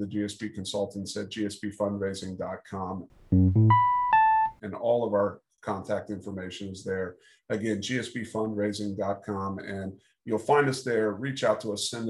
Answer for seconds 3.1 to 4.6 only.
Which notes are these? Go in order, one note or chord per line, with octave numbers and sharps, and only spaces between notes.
F#2
A2
B5
A5